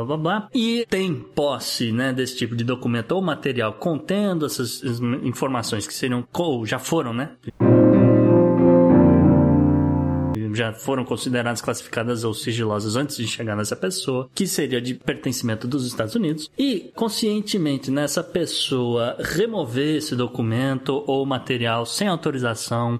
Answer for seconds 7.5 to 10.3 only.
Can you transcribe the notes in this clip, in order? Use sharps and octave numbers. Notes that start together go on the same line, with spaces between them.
A#2 G3 C4 D#4
A#2 G3 C4 D#4
F3 C4 G4
F3 C4 G4
F2 D3 G3 A#3 D4
F2 D3 G3 A#3 D4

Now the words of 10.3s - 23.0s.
já foram consideradas classificadas ou sigilosas antes de chegar nessa pessoa, que seria de pertencimento dos Estados Unidos, e conscientemente nessa pessoa remover esse documento ou material sem autorização,